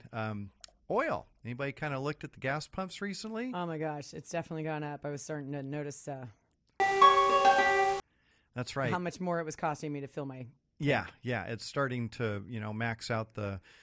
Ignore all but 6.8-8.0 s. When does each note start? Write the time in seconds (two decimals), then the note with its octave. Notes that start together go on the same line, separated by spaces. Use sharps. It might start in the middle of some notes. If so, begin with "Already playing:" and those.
Already playing: G4
7.01 C#5 C#6
7.29 C#5
7.45 G5
7.58 G4